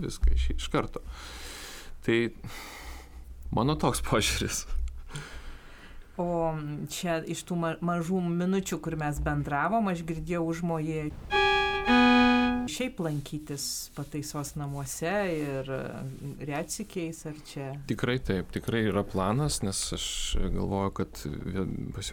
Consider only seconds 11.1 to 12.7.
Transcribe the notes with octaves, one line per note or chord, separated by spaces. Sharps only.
G4 G#5
B3 G#5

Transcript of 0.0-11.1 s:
viską iš, karto. Tai mano toks požiūris. O čia iš tų mažų minučių, kur mes bendravom, aš girdėjau užmojį